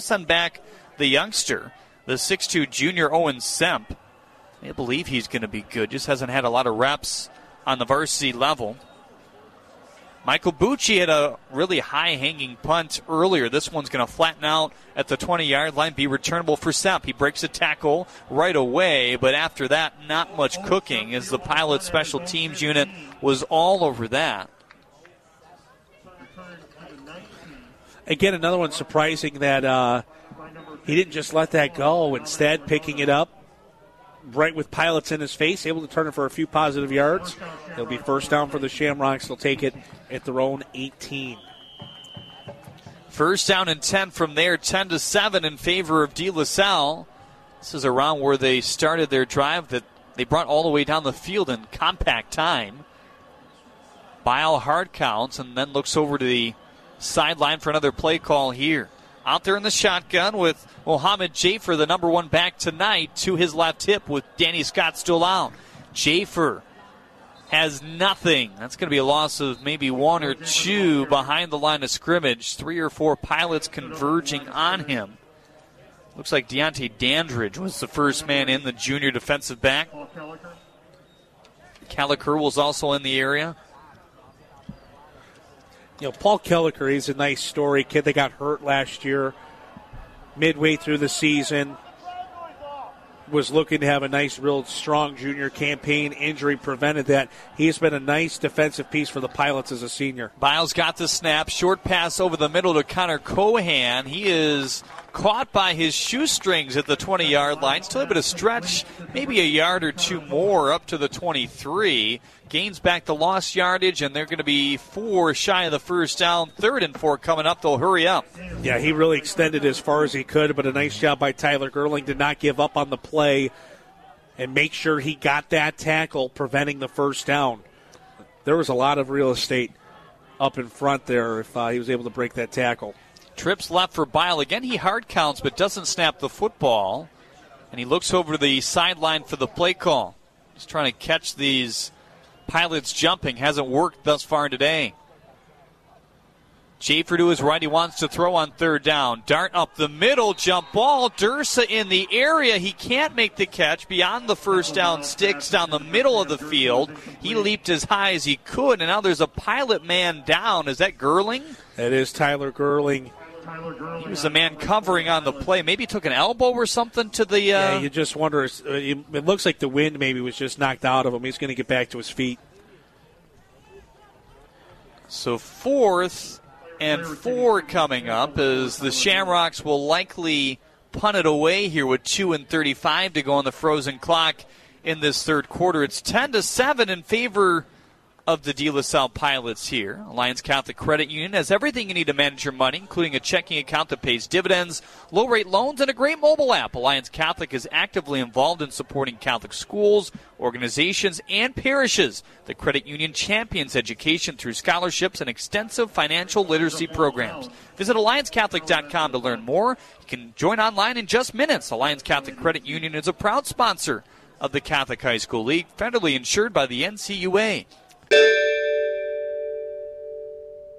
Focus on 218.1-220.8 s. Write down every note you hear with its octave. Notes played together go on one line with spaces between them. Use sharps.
G4 A4 D5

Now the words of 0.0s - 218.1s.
send back the youngster, the 6'2 junior Owen Semp. I believe he's going to be good, just hasn't had a lot of reps on the varsity level. Michael Bucci had a really high hanging punt earlier. This one's going to flatten out at the 20 yard line, be returnable for Semp. He breaks a tackle right away, but after that, not much cooking as the pilot special teams unit was all over that. Again, another one surprising that uh, he didn't just let that go. Instead, picking it up right with pilots in his face, able to turn it for a few positive yards. It'll be first down for the Shamrocks. They'll take it at their own 18. First down and 10 from there, 10 to 7 in favor of De La Salle. This is around where they started their drive that they brought all the way down the field in compact time. Bile hard counts and then looks over to the sideline for another play call here. Out there in the shotgun with Mohamed Jafer, the number one back tonight, to his left hip with Danny Scott still out. Jafer has nothing. That's going to be a loss of maybe one or two behind the line of scrimmage. Three or four pilots converging on him. Looks like Deontay Dandridge was the first man in, the junior defensive back. Caliker was also in the area. You know, Paul Kelliker, he's a nice story. Kid that got hurt last year, midway through the season, was looking to have a nice, real strong junior campaign. Injury prevented that. He's been a nice defensive piece for the Pilots as a senior. Biles got the snap. Short pass over the middle to Connor Cohan. He is caught by his shoestrings at the 20 yard line. Still a bit of stretch, maybe a yard or two more up to the 23. Gains back the lost yardage, and they're going to be four shy of the first down. Third and four coming up. They'll hurry up. Yeah, he really extended as far as he could, but a nice job by Tyler Gerling to not give up on the play and make sure he got that tackle, preventing the first down. There was a lot of real estate up in front there if uh, he was able to break that tackle. Trips left for Bile. Again, he hard counts but doesn't snap the football. And he looks over the sideline for the play call. He's trying to catch these pilots jumping. Hasn't worked thus far today. Jafer to his right. He wants to throw on third down. Dart up the middle. Jump ball. Dursa in the area. He can't make the catch beyond the first down sticks down the middle of the field. He leaped as high as he could, and now there's a pilot man down. Is that Gerling? That is Tyler Gerling. He was the man covering on the play. Maybe took an elbow or something to the. Uh... Yeah, you just wonder. Uh, it looks like the wind maybe was just knocked out of him. He's going to get back to his feet. So fourth and four coming up as the Shamrocks will likely punt it away here with two and thirty-five to go on the frozen clock in this third quarter. It's ten to seven in favor of the De La Salle Pilots here. Alliance Catholic Credit Union has everything you need to manage your money, including a checking account that pays dividends, low rate loans, and a great mobile app. Alliance Catholic is actively involved in supporting Catholic schools, organizations, and parishes. The credit union champions education through scholarships and extensive financial literacy programs. Visit AllianceCatholic.com to learn more. You can join online in just minutes. Alliance Catholic Credit Union is a proud sponsor of the Catholic High School League, federally insured by the NCUA.